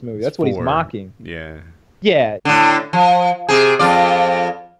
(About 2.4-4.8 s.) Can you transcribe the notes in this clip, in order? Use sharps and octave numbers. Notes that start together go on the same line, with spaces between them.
A2 D3
F3
C3 G#4
F2 F4 D5